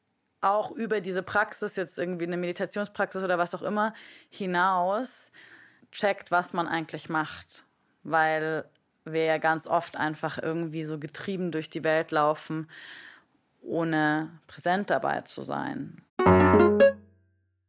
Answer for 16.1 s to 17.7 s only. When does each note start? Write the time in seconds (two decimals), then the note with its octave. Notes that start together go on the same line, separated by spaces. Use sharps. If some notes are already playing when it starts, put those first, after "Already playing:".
16.19 F#4
16.26 F#2
16.40 D4
16.53 G#3
16.59 F4
16.80 C#5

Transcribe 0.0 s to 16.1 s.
auch über diese Praxis, jetzt irgendwie eine Meditationspraxis oder was auch immer, hinaus checkt, was man eigentlich macht. Weil wir ja ganz oft einfach irgendwie so getrieben durch die Welt laufen, ohne präsent dabei zu sein.